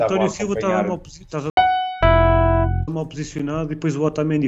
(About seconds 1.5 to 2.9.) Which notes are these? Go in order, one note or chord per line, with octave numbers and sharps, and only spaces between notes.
F#5
F1 E4